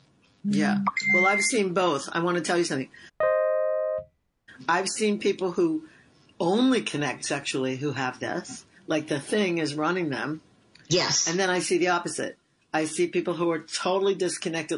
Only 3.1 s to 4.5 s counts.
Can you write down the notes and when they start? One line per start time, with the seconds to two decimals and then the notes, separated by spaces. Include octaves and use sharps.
3.20 C5 D#5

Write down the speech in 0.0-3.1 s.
Yeah. Well, I've seen both. I want to tell you something.